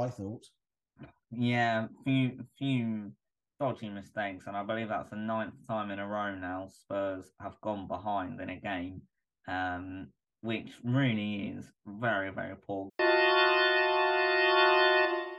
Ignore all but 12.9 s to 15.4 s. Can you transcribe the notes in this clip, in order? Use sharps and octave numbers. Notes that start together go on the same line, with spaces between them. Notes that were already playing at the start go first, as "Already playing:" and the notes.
F4 F#4 D#5 A5